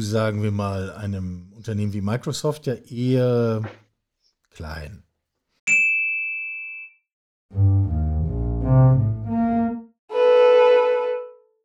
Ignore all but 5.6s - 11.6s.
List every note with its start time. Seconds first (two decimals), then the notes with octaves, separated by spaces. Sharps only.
5.67 D7 E7
7.52 G2
7.89 D#2
8.26 A#1
8.63 C3
8.97 A2
9.28 A#3
10.12 A4 B4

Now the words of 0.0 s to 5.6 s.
sagen wir mal, einem Unternehmen wie Microsoft ja eher klein.